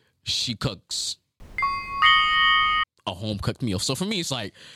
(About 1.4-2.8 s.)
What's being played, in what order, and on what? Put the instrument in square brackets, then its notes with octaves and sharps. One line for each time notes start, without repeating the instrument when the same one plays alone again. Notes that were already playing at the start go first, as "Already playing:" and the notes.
[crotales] C#6 C7
D#6 A#6 C7 C#7 F#7 G7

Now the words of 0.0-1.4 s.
she cooks